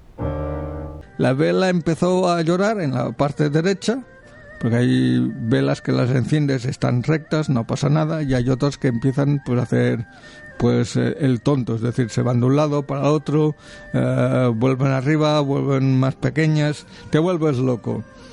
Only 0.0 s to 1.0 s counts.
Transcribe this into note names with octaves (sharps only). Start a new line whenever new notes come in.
D#2 D3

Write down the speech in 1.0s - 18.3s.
la vela empezó a llorar en la parte derecha, porque hay velas que las enciendes están rectas, no pasa nada, y hay otras que empiezan pues a hacer pues eh, el tonto, es decir, se van de un lado para otro, eh, vuelven arriba, vuelven más pequeñas, te vuelves loco.